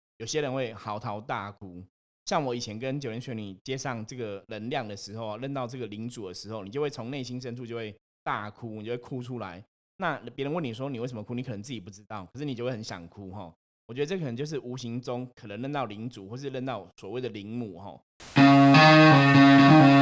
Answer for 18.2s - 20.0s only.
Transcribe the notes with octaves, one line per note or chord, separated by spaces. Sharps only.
C#3
D#3
C#3
C#3
C#3
D#3
C#3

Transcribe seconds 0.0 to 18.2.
有些人会嚎啕大哭。像我以前跟九连玄女接上这个能量的时候，认到这个领主的时候，你就会从内心深处就会大哭，你就会哭出来。那别人问你说你为什么哭，你可能自己不知道，可是你就会很想哭哈。我觉得这可能就是无形中可能认到领主，或是认到所谓的灵母哈。